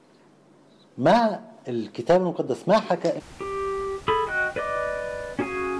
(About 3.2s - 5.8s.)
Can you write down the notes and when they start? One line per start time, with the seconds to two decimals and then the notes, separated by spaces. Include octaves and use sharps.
3.41 G4
4.08 G#4 A4 B5
4.27 F#4 D#5 G5 F#6
4.56 B4 D5 D#5 D6
5.39 C#4 F#4 G#4 F5 G#5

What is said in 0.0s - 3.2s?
ما الكتاب المقدس ما حكى